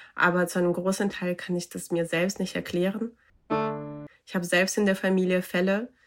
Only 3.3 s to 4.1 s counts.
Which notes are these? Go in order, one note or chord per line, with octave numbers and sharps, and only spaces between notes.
D3 A3 D4